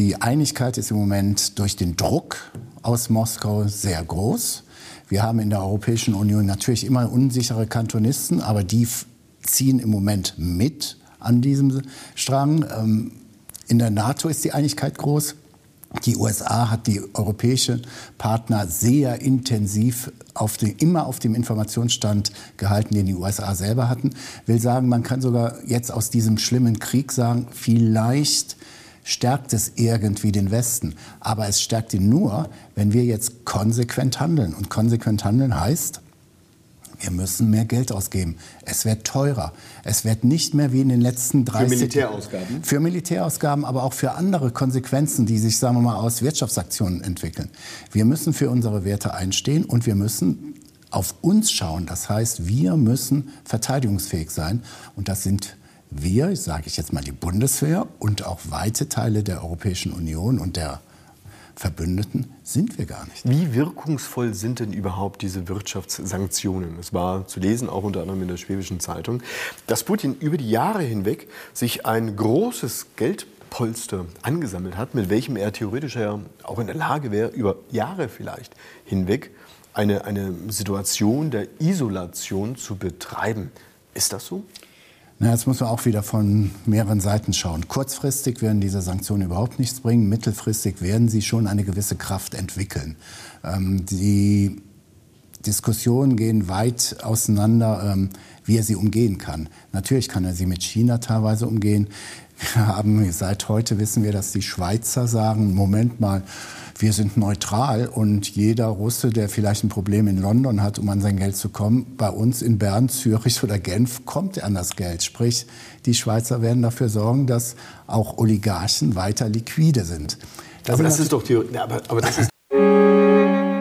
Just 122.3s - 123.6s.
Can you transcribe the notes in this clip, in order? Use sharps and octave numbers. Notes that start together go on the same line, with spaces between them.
G3 C#4 G#4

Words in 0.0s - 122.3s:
Die Einigkeit ist im Moment durch den Druck aus Moskau sehr groß. Wir haben in der Europäischen Union natürlich immer unsichere Kantonisten, aber die ziehen im Moment mit an diesem Strang. Ähm, in der NATO ist die Einigkeit groß. Die USA hat die europäischen Partner sehr intensiv auf den, immer auf dem Informationsstand gehalten, den die USA selber hatten. Will sagen, man kann sogar jetzt aus diesem schlimmen Krieg sagen, vielleicht stärkt es irgendwie den Westen. Aber es stärkt ihn nur, wenn wir jetzt konsequent handeln. Und konsequent handeln heißt, wir müssen mehr Geld ausgeben. Es wird teurer. Es wird nicht mehr wie in den letzten 30 Für Militärausgaben? Für Militärausgaben, aber auch für andere Konsequenzen, die sich, sagen wir mal, aus Wirtschaftsaktionen entwickeln. Wir müssen für unsere Werte einstehen und wir müssen auf uns schauen. Das heißt, wir müssen verteidigungsfähig sein. Und das sind wir, sage ich jetzt mal die Bundeswehr und auch weite Teile der Europäischen Union und der Verbündeten sind wir gar nicht. Wie wirkungsvoll sind denn überhaupt diese Wirtschaftssanktionen? Es war zu lesen, auch unter anderem in der Schwäbischen Zeitung, dass Putin über die Jahre hinweg sich ein großes Geldpolster angesammelt hat, mit welchem er theoretisch ja auch in der Lage wäre, über Jahre vielleicht hinweg eine, eine Situation der Isolation zu betreiben. Ist das so? Na, jetzt muss man auch wieder von mehreren Seiten schauen. Kurzfristig werden diese Sanktionen überhaupt nichts bringen. Mittelfristig werden sie schon eine gewisse Kraft entwickeln. Ähm, die Diskussionen gehen weit auseinander, ähm, wie er sie umgehen kann. Natürlich kann er sie mit China teilweise umgehen. Wir haben seit heute wissen wir, dass die Schweizer sagen, Moment mal, wir sind neutral und jeder Russe, der vielleicht ein Problem in London hat, um an sein Geld zu kommen, bei uns in Bern, Zürich oder Genf kommt er an das Geld. Sprich, die Schweizer werden dafür sorgen, dass auch Oligarchen weiter liquide sind. Das aber, das ist doch die, aber, aber, das ist